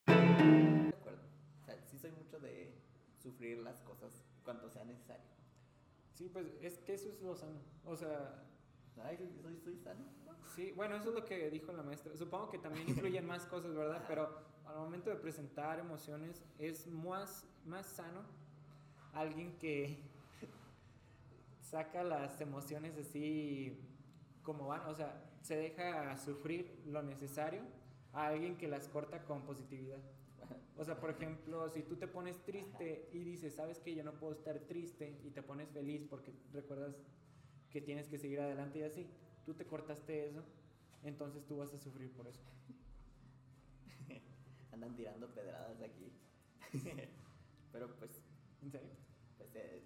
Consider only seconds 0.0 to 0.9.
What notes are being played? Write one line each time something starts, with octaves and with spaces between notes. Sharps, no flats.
C#3 F3 E4 F4 A4 B4
D#2 D#4